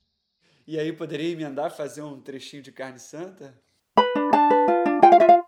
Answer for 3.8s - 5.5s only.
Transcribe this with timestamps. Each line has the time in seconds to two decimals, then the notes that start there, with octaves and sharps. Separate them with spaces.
3.97 B4 B5
4.15 D4
4.33 D4 A5
4.50 B4
4.68 F4
4.86 D4
5.02 F4 G5
5.12 F5
5.20 F4 E5
5.29 F5